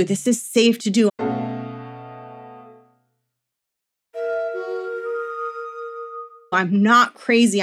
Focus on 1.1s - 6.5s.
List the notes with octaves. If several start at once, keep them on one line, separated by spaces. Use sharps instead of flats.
B2 A3 C#4 F#4 A4 F5
A#4 E5
F#4
D#6